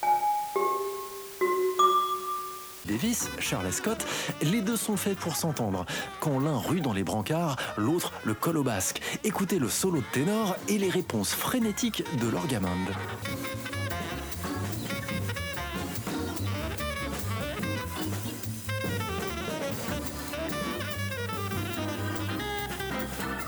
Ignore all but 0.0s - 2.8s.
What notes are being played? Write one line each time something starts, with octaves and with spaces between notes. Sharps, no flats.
G#5
G4
F#4
D6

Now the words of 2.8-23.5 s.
Davis, Charles Scott, les deux sont faits pour s'entendre. Quand l'un rue dans les brancards, l'autre le colle au basque. Écoutez le solo de ténor et les réponses frénétiques de l'orgaminde.